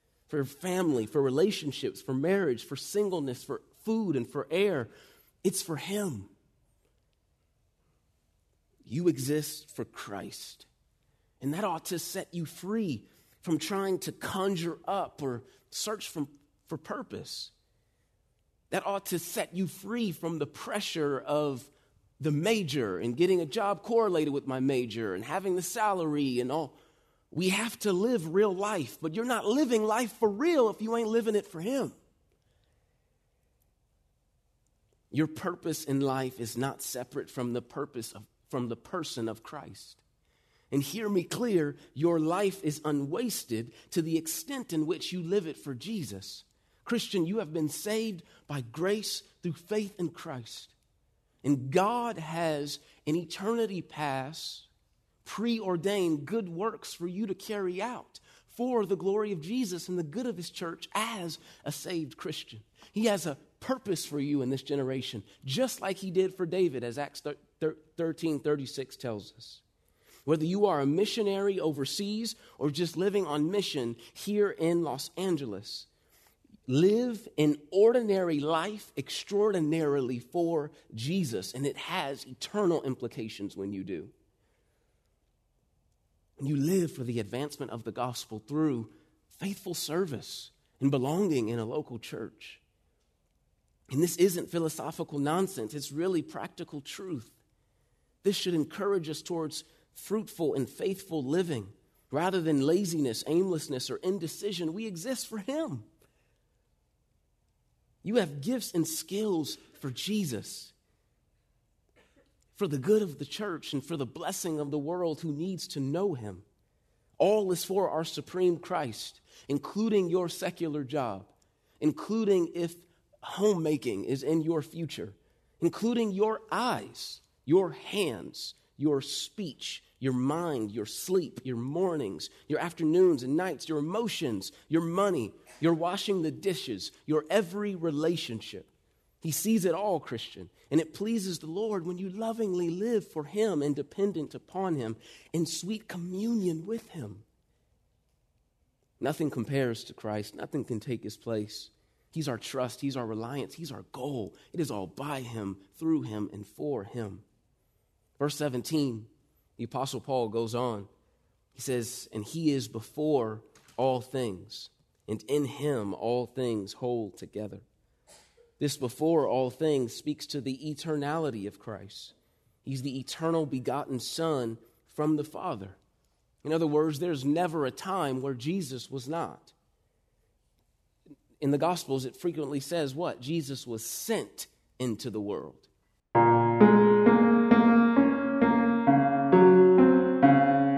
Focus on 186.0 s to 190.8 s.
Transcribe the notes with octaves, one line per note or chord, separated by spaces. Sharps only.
A#2
G#3
A#3
A#3
C#4
A#3
C#3
F#3
C4
C#3